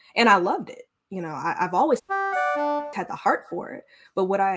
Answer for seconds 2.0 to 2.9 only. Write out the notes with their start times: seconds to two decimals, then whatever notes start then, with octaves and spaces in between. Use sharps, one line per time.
2.10 G4
2.32 D5 F#5
2.56 D4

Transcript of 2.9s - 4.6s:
had the heart for it. But what I